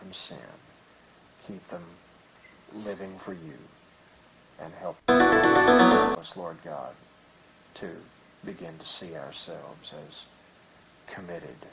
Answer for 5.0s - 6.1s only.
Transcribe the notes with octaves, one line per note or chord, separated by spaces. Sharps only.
B3 E4
D4 F#4
E4 A4
D4 F#4
D4 F#4
B3 E4
F#3 B3
A3 D4